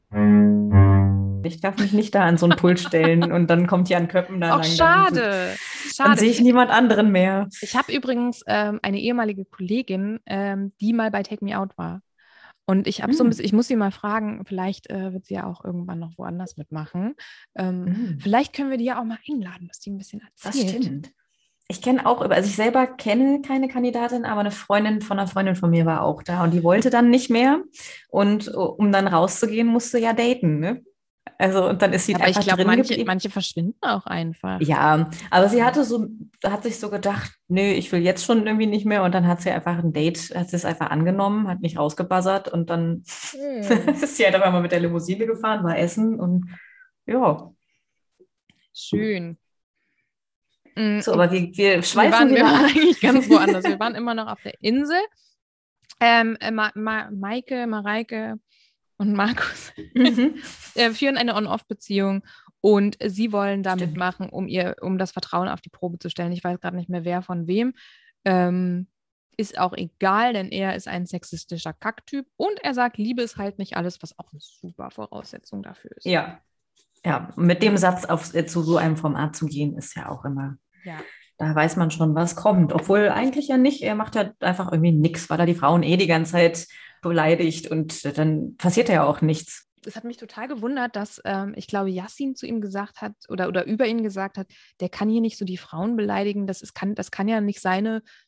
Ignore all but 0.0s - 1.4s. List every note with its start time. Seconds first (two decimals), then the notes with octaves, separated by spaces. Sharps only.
0.14 G#2
0.73 G2